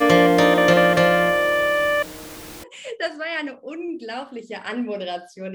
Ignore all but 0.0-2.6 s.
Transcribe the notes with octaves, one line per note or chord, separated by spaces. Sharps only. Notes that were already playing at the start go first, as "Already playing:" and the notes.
Already playing: A#3 D4 D5
F3
D#4 D5
D5
F3
D5
F3 D5